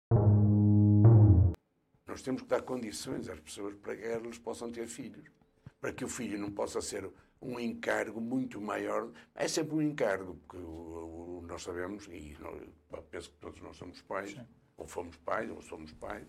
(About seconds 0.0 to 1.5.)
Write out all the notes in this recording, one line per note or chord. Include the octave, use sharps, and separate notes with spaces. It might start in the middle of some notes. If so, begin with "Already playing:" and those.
A#2
G#2
A#2
G#2
F2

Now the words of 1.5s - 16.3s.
Nós temos que dar condições às pessoas para que elas possam ter filhos. Para que o filho não possa ser um encargo muito maior. É sempre um encargo, porque nós sabemos, e penso que todos nós somos pais, Sim. ou fomos pais, ou somos pais,